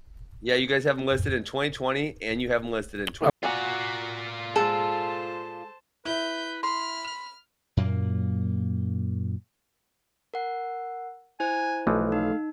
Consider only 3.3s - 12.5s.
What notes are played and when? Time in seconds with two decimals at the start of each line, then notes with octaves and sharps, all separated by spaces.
3.43 F4 F#4 D5 F#5 G#5 A#5
4.56 G#3 G#4 A4 C5 A5
6.05 E4 B4 E5 G6
6.63 B5 C6 F6
7.77 F#2 A#2 A#3
10.34 A#4 F#5
11.40 E4 C5 G#5
11.87 B1 E3 F3 A3
12.12 D#4 F5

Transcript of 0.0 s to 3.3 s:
Yeah, you guys have him listed in 2020, and you have him listed in I